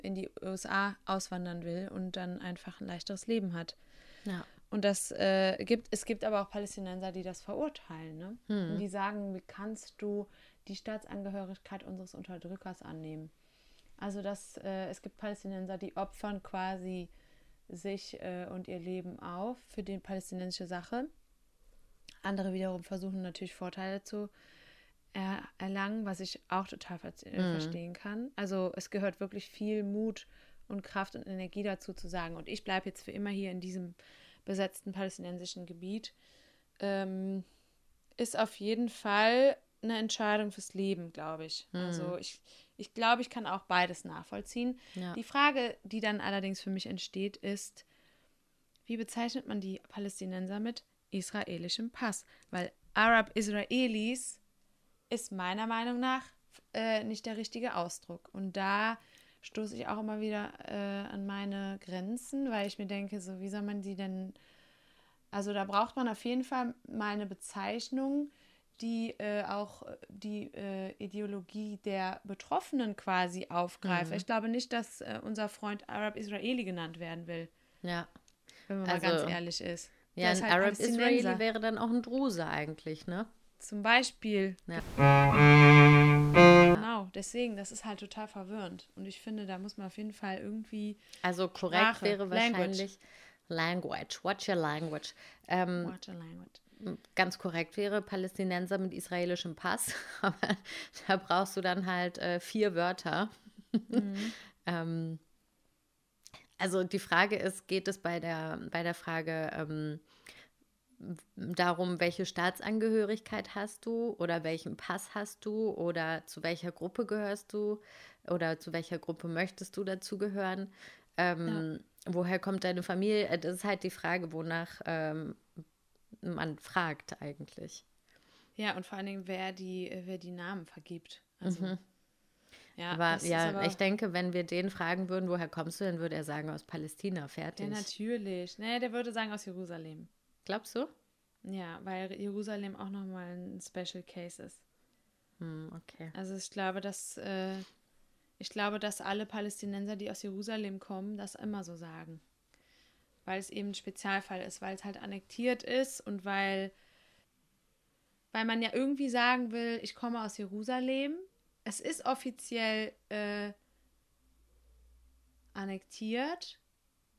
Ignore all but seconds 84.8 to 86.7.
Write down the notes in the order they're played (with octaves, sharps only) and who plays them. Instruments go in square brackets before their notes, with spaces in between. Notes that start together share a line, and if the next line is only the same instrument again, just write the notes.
[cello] C#3
D3
F3